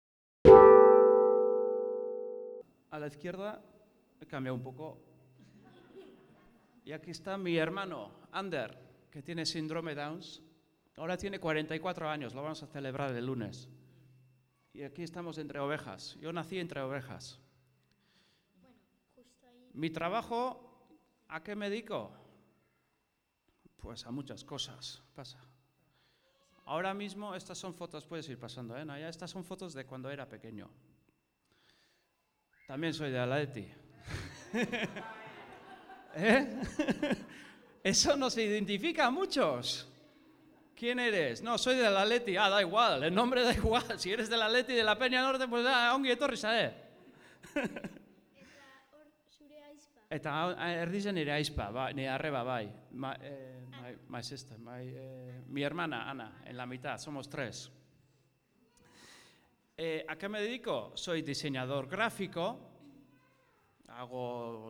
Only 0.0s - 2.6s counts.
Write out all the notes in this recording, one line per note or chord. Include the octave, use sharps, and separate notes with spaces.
G4 A4 B4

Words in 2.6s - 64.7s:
a la izquierda, he cambiado un poco. Y aquí está mi hermano, Ander, que tiene síndrome Downs. Ahora tiene 44 años, lo vamos a celebrar el lunes. Y aquí estamos entre ovejas. Yo nací entre ovejas. Mi trabajo, ¿a qué me dedico? Pues a muchas cosas pasa. Ahora mismo estas son fotos, puedes ir pasando, ¿eh? ya estas son fotos de cuando era pequeño. También soy de Atleti. ¿Eh? Eso nos identifica a muchos. ¿Quién eres? No, soy de Atleti. Ah, da igual, el nombre da igual. Si eres de Atleti de la Peña Norte, pues da, ongi etorri eh. Eta erdizen nire aizpa, ba, arreba bai, eh, my, sister, eh, mi hermana Ana, en la mitad, somos tres. Eh, ¿A qué me dedico? Soy diseñador gráfico, hago